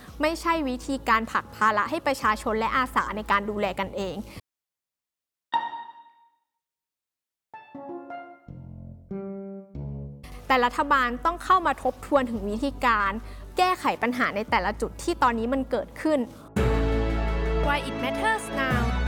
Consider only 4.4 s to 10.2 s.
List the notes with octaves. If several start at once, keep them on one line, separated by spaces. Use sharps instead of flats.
A#5
A5
C#4
F4
F5
F1
G3
C#2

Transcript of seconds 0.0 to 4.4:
ไม่ใช่วิธีการผลักภาระให้ประชาชนและอาสาในการดูแลกันเอง